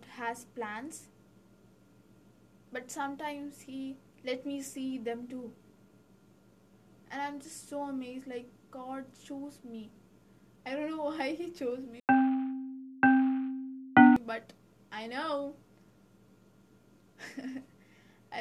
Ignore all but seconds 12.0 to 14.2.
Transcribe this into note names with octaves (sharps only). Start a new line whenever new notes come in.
C4
C4
B3 D4